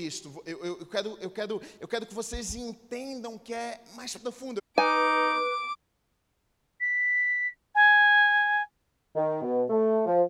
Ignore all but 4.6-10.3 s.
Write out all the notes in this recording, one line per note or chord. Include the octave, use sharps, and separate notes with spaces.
D#4 B4 G#5 D6
B6
G#5
D#3
B2
A3
F3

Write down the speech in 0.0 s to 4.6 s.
isto. Eu, eu, eu, quero, eu, quero, eu quero que vocês entendam que é mais profundo,